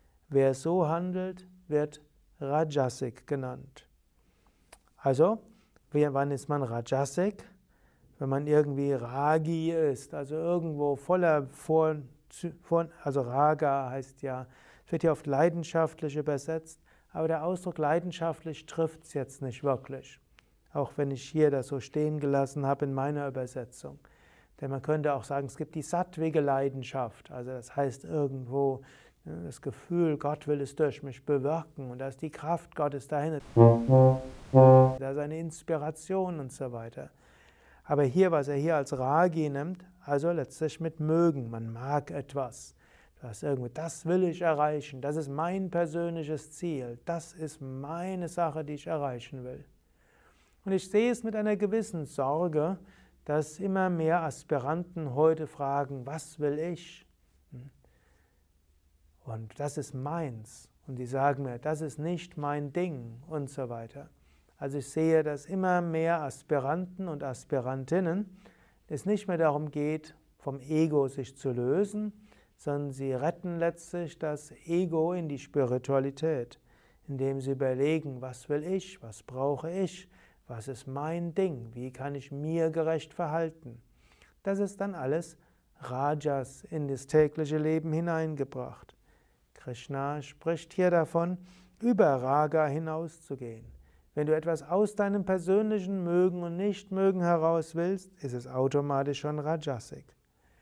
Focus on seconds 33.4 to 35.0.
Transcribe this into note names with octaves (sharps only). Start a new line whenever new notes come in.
A#2
C3
C3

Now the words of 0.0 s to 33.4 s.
Wer so handelt, wird Rajasik genannt. Also, wann ist man Rajasik? Wenn man irgendwie Ragi ist, also irgendwo voller Vor, also Raga heißt ja, wird ja oft leidenschaftlich übersetzt, aber der Ausdruck leidenschaftlich trifft es jetzt nicht wirklich. Auch wenn ich hier das so stehen gelassen habe in meiner Übersetzung. Denn man könnte auch sagen, es gibt die sattwige Leidenschaft. Also das heißt irgendwo das Gefühl, Gott will es durch mich bewirken und da ist die Kraft Gottes dahinter,